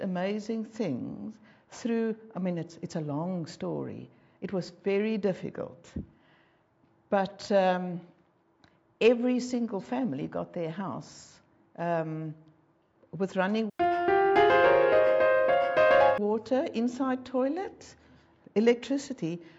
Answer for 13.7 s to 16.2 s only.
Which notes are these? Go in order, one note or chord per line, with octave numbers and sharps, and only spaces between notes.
F4
G4
F4 G#4
G#4 C5
A#4 C#5
C5 D#5
C5 D#5
C#5 F5
C5 D#5
C#5 F5
G#5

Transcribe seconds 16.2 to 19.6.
water, inside toilet, electricity.